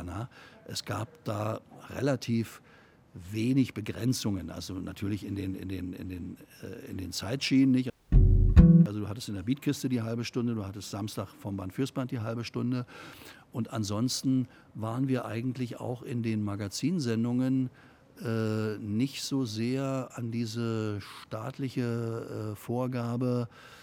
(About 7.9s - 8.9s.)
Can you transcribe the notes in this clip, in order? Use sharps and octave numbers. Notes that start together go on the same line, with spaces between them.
E1 F#2
E3 F#3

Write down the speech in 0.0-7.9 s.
Ne? Es gab da relativ wenig Begrenzungen. Also natürlich in den, in den, in den, äh, in den Zeitschienen nicht.